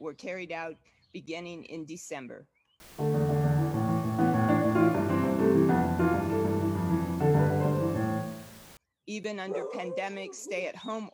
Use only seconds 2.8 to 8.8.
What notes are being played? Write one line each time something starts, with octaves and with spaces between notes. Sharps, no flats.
D3 A3
E2
D3
E2
E3
A2
E3
A2
E3 B3
A2
E3 D4
A2
F4
E3 E4
G2
E3 C4
G2
C3 A3
E3
F2 B3
F2
E3 F4
G2
E3 A4
G2
E3
F2
E3
F2
D3 A4
G2 B4
D3
G2 C5
E3
A2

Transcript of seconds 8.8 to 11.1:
Even under pandemic stay-at-home